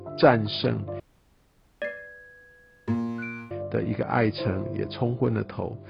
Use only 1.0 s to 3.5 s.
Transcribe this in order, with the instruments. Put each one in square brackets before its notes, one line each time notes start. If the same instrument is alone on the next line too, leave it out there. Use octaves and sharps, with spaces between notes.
[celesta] B4 G#6 [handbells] D5 C7
[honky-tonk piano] A#2
[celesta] F#6 D7